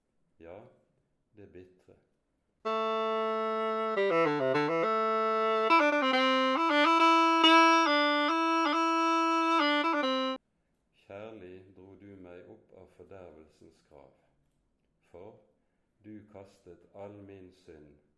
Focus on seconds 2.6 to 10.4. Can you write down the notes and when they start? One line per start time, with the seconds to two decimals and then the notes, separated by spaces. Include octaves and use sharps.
2.66 A3
3.96 G3
4.11 E3
4.26 D3
4.40 C3
4.54 D3
4.69 E3
4.84 A3
5.70 E4
5.80 D4
5.92 D4
6.02 C4
6.13 C4
6.57 E4
6.70 D4
6.86 E4
7.00 E4
7.43 E4
7.87 D4
8.29 E4
8.66 D4
8.73 E4
9.60 D4
9.84 E4
9.93 D4
10.03 C4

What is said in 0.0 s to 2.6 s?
Ja, det bitre.